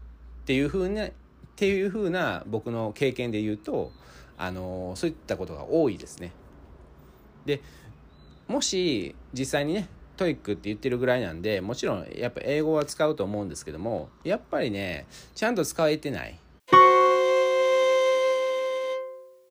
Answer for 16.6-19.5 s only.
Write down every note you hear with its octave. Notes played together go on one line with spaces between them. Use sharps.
F#4 C5 C#6